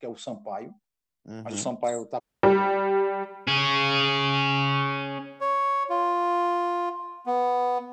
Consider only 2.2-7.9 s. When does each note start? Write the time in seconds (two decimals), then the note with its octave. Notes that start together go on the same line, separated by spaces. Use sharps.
2.43 G3
3.47 C#4 G#4
5.41 C#5
5.90 F4
7.26 B3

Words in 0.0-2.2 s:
que é o Sampaio. Uhum. Mas o Sampaio está